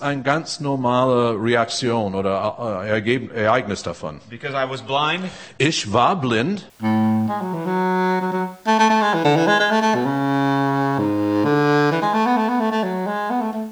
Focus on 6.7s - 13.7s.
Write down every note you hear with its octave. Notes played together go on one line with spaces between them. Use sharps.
A2
G#3
F#3
E3
F#3
F#3
F#3
A3
A3
A3
G#3
E3
D3
E3
G#3
G#3
A3
A3
B2
C#3
G#2
D3
E3
G#3
A3
B3
A3
B3
A3
A3
F#3
G#3
B3
A3
A3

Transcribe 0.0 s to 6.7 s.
eine ganz normale Reaktion oder äh, Ergeben, Ereignis davon. Because I was blind, Ich war blind,